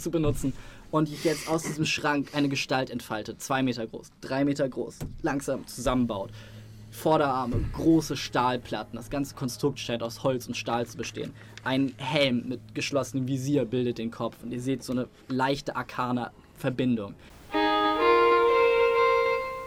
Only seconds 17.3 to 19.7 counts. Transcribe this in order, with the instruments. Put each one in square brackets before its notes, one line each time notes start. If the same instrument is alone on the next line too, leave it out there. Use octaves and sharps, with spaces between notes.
[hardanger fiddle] D#4 [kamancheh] G#4
[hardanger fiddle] F4 [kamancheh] A#4
[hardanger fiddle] C5
C5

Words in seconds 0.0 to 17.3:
zu benutzen. Und jetzt aus diesem Schrank eine Gestalt entfaltet. Zwei Meter groß, drei Meter groß, langsam zusammenbaut. Vorderarme, große Stahlplatten. Das ganze Konstrukt scheint aus Holz und Stahl zu bestehen. Ein Helm mit geschlossenem Visier bildet den Kopf. Und ihr seht so eine leichte arkane Verbindung,